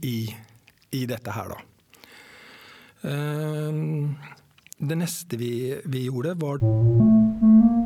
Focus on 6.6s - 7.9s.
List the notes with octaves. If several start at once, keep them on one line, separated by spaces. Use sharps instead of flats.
A2
A#2
A3
A3
A#3